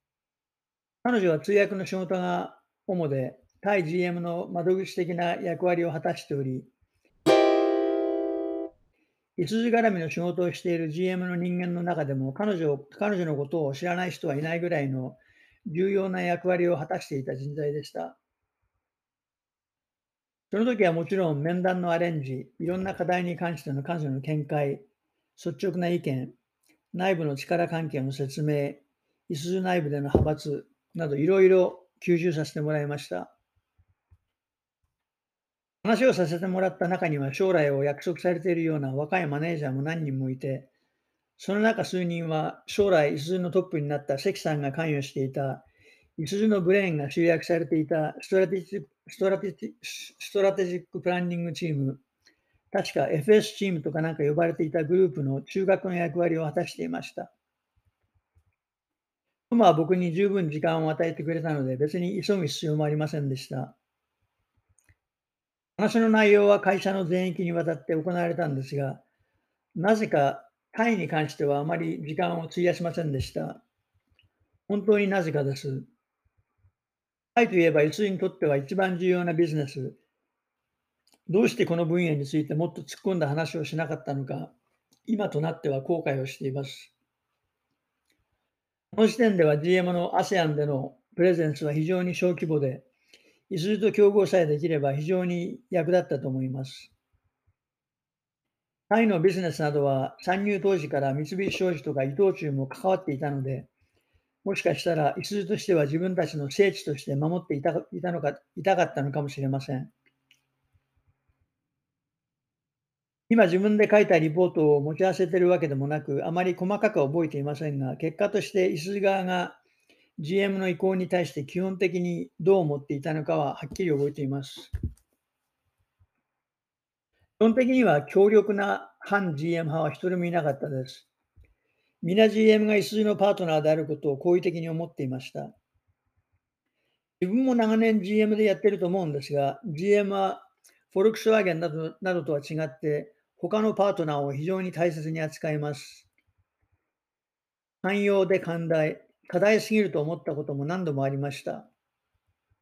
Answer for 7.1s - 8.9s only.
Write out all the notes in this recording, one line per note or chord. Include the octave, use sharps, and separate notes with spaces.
E4 F4 G4 A#4 C5 D#5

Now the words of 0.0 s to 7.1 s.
彼女は通訳の仕事が主で、対 GM の窓口的な役割を果たしており、